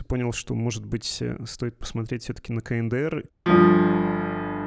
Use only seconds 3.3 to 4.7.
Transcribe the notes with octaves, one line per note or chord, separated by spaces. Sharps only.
G1 G2 F3